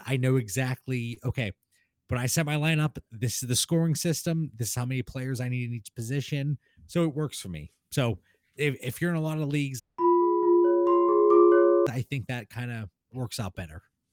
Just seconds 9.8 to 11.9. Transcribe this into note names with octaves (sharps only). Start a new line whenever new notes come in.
F4 B5
G#4
F4
C#5
F4 C6
G#4
F4 D6
C#5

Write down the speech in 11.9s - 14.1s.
I think that kind of works out better.